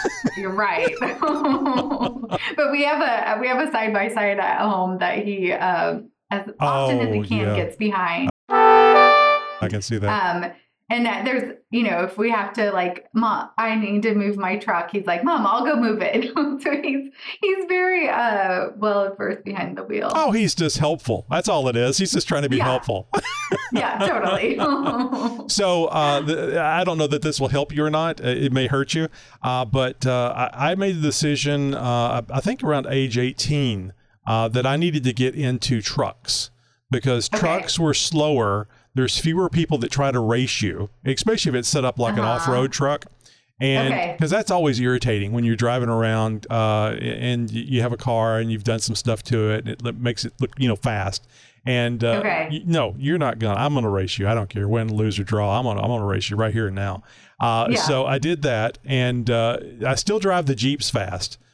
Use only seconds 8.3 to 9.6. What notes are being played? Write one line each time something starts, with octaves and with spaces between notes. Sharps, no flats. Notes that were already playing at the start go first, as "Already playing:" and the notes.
B3 G4 A4
D5